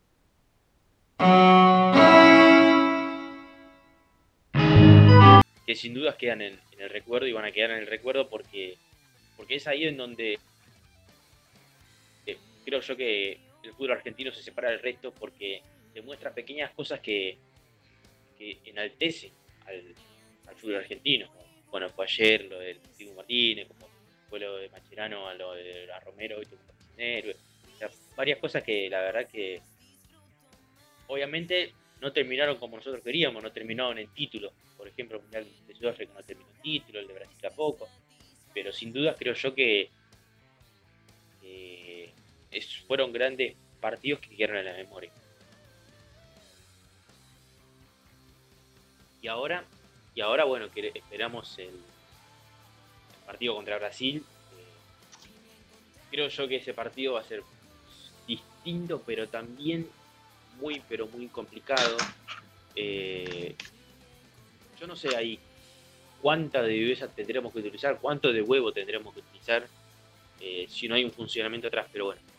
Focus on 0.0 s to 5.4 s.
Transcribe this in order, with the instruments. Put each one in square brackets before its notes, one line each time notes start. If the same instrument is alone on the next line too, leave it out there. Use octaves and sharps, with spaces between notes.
[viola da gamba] F#3
C#4 E4
[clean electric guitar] C#2 D#3 G#4
[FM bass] G#2
[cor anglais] B4 [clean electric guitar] B5
[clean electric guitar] B3 C#4 [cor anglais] G4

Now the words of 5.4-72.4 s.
sin dudas quedan en, el recuerdo y van a quedar en el recuerdo porque, porque es ahí en donde eh, creo yo que el fútbol argentino se separa del resto porque demuestra pequeñas cosas que, que enaltecen al, fútbol argentino. Bueno, fue ayer lo del Diego Martínez, como fue lo de Macherano a lo de Romero, y héroe. O sea, varias cosas que la verdad que obviamente no terminaron como nosotros queríamos, no terminaron en título. Por ejemplo, el Mundial de Sudáfrica no terminó en título, el de Brasil tampoco. Pero sin duda creo yo que, fueron grandes partidos que quedaron en la memoria. Y ahora, y ahora bueno, que esperamos el, partido contra Brasil. Eh, creo yo que ese partido va a ser distinto, pero también muy, pero muy complicado. Eh, yo no sé ahí cuánta de viveza tendremos que utilizar, cuánto de huevo tendremos que utilizar eh, si no hay un funcionamiento atrás, pero bueno,